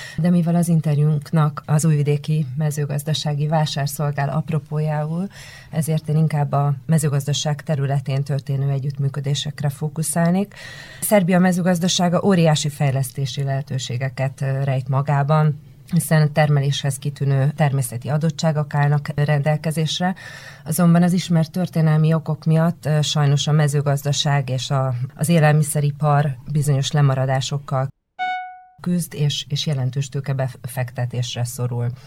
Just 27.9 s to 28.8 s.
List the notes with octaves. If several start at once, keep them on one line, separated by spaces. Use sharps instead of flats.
F#5